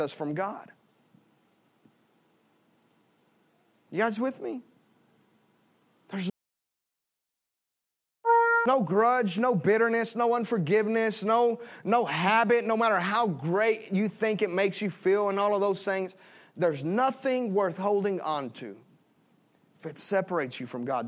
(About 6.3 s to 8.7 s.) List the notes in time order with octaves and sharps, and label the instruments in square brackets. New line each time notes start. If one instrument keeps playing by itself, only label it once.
[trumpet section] A#4